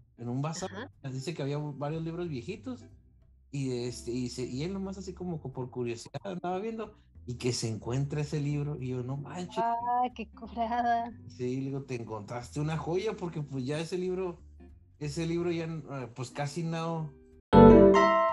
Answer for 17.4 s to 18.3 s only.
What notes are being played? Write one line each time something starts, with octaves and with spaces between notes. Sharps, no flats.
G1 G3 A#3 A4 B4
G3 E4
E5 A#5 C6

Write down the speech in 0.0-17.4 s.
En un bazar. Dice que había varios libros viejitos. Y, este, y, y él nomás así como por curiosidad andaba viendo y que se encuentra ese libro y yo no manches. Ah, qué cobrada. Sí, digo, te encontraste una joya porque pues ya ese libro, ese libro ya eh, pues casi no,